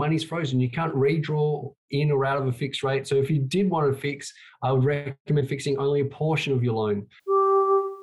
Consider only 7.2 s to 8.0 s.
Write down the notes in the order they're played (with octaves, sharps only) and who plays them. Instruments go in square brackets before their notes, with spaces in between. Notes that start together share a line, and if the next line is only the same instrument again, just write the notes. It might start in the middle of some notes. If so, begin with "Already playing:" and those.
[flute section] G4 D6